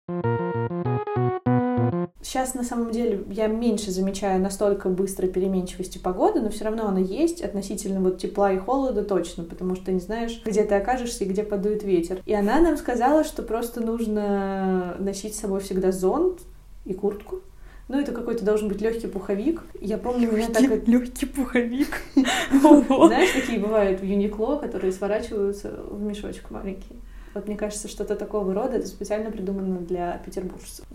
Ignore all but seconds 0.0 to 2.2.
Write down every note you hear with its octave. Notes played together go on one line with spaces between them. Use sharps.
F3
A#2 A#4
F3
A#2
F3
B2 G#4
G#4
B2 F#4
B2 B3
A#2
F3